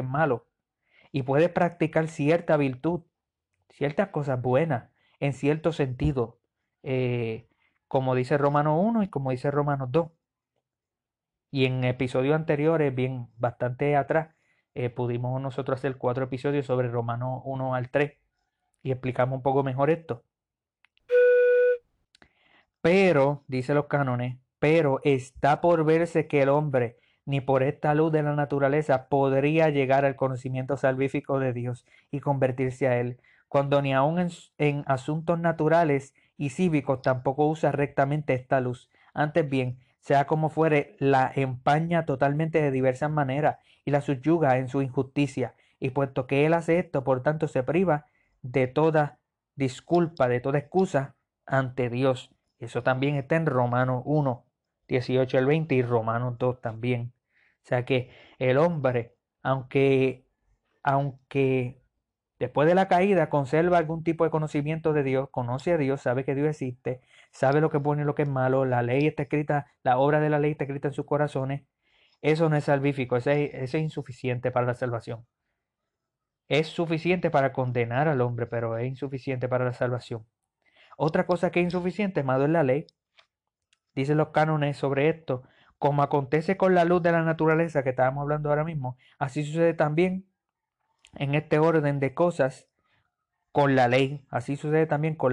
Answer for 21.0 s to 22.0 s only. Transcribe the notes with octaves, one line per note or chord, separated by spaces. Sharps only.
B4